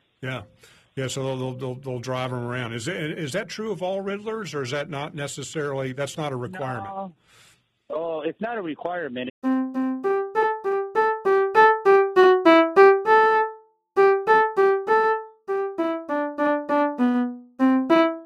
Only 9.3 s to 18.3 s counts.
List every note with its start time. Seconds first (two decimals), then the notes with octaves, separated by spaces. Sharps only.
9.44 C4
9.75 C4
10.04 G4
10.35 A4
10.65 G4
10.95 A4
11.25 G4
11.55 A4
11.86 G4
12.17 F#4
12.46 E4
12.77 G4
13.07 A4
13.97 G4
14.27 A4
14.57 G4
14.88 A4
15.48 G4
15.78 E4
16.09 D4
16.39 D4
16.69 D4
16.99 B3
17.60 C4
17.90 E4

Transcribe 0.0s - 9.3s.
Yeah. Yeah, so they'll, they'll, they'll drive them around. Is, it, is that true of all Ridlers, or is that not necessarily, that's not a requirement? No. Oh, it's not a requirement.